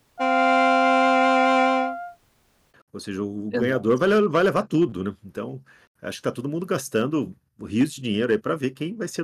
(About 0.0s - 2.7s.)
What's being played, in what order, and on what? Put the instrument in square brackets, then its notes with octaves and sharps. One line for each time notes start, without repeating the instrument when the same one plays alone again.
[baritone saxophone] C4 [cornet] F5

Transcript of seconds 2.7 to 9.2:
Ou seja, o ganhador vai, vai levar tudo, né? Então, acho que tá todo mundo gastando rios de dinheiro aí para ver quem vai ser